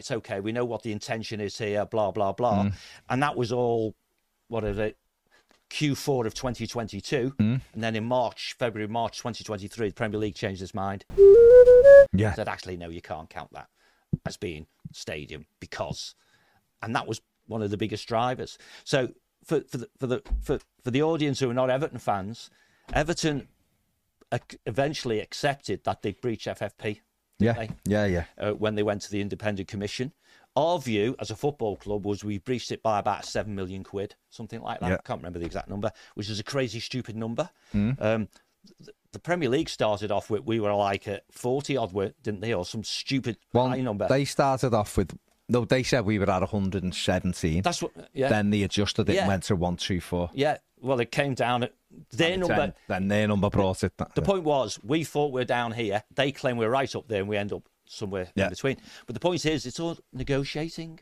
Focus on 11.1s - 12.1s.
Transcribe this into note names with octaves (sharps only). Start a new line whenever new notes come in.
G4
A#4
B4
B4
C#5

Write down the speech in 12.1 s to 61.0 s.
Yeah. said actually no, you can't count that as being stadium because, and that was one of the biggest drivers. So for for the for the for, for the audience who are not Everton fans, Everton eventually accepted that they breached FFP. Yeah, they? yeah, yeah. uh, when they went to the independent commission. Our view as a football club was we breached it by about seven million quid, something like that. Yeah. I can't remember the exact number, which is a crazy, stupid number. Hmm. Um, the Premier League started off with we were like at forty odd, didn't they, or some stupid Well, high number? they started off with. No, they said we were at 117. That's what. Yeah, Then they adjusted it Yeah. and went to 124. yeah. Well, it came down at their number. Then, then their number brought it. The point was, we thought we're down here. They claim we're right up there, and we end up somewhere Yeah. in between. But the point is, it's all negotiating